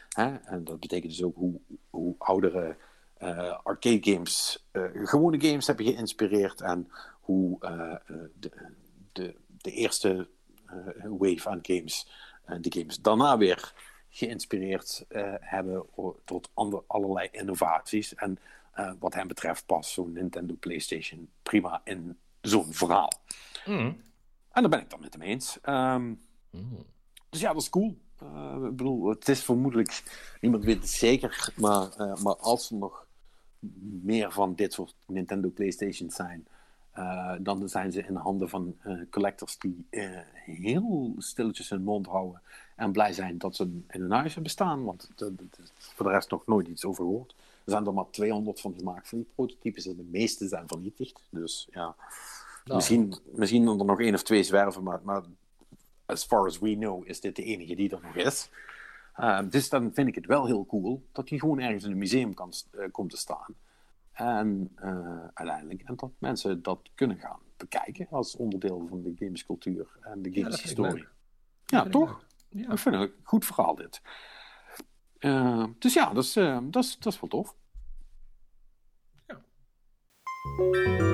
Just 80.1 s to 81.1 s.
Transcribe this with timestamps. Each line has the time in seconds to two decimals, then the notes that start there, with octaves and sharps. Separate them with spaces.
80.27 C6
80.45 C#2
80.59 F#4 C#5
80.73 E6 G6 A6 A#6 D7
80.85 F#2 A3 F#4 B4
80.99 G2 E4 D6 F6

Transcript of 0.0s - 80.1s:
Hè? En dat betekent dus ook hoe, hoe oudere eh, arcade games, eh, gewone games hebben geïnspireerd en hoe eh, eh, de, de, de eerste eh, wave aan games, eh, de games daarna weer geïnspireerd eh, hebben tot ander, allerlei innovaties. En eh, wat hem betreft past zo'n Nintendo PlayStation prima in zo'n verhaal. En daar ben ik dan met hem eens. Ehm, Dus ja, dat is cool. Eh, ik bedoel, het is vermoedelijk, niemand weet het zeker, maar, maar als er nog meer van dit soort Nintendo PlayStations zijn, eh, dan zijn ze in handen van eh, collectors die eh, heel stilletjes hun mond houden en blij zijn dat ze in hun huis hebben staan, want er is voor de rest nog nooit iets over gehoord. Er zijn er maar 200 van gemaakt van die prototypes en de meeste zijn vernietigd. Dus ja, misschien, misschien er nog één of twee zwerven, maar, maar as far as we know is dit de enige die er nog is. Dus dan vind ik het wel heel cool dat hij gewoon ergens in een museum kan, komt te staan. En uh, uiteindelijk, en dat mensen dat kunnen gaan bekijken als onderdeel van de gamescultuur en de gameshistorie. Ja, ja, toch? Ja. Ik vind het een goed verhaal dit. Uh, dus ja, dat is, dat, is, dat is wel tof. Ja.